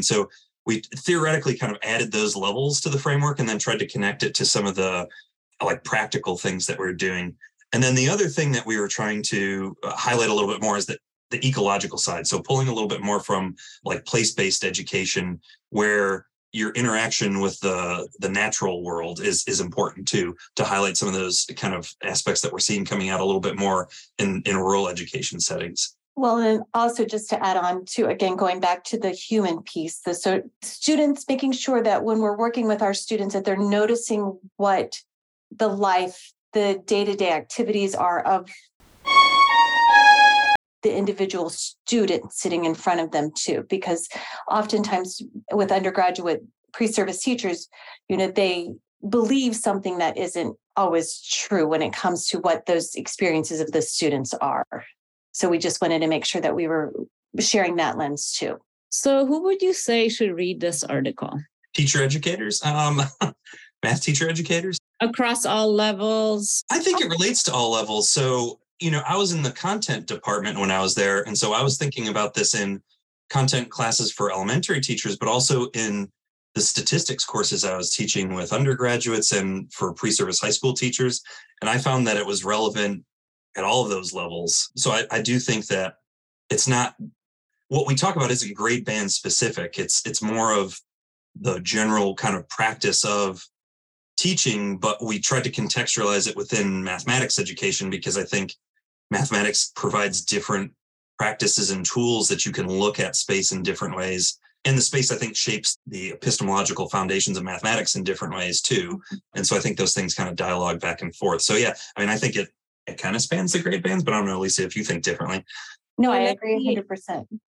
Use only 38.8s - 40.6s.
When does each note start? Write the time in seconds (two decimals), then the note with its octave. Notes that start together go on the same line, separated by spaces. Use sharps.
39.08 C#6
39.49 A#5
39.91 G#5